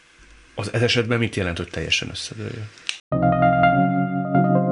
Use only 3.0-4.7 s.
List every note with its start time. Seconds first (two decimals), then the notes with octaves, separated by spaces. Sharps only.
3.12 C#2 C3 F3 C4 D#4 D#5
3.23 F5
3.32 D#5
3.42 F5
3.53 F5
3.63 F5
3.73 C#3 F#3 C#4
4.25 D#5
4.35 C#3 F#3 C4 D#4 F5
4.44 D#5
4.55 C5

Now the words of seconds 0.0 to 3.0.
Az ez esetben mit jelent, hogy teljesen összedőljön?